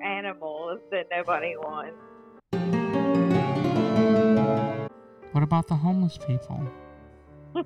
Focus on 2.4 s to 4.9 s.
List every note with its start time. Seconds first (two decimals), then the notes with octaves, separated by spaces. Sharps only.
2.53 F3 G4
2.73 A#3
2.93 C#4
3.15 F3
3.30 F#4
3.34 C#3 G4
3.55 D4
3.64 F4
3.75 A3 E4
3.96 A3
4.16 A3
4.37 C#3
4.57 C#3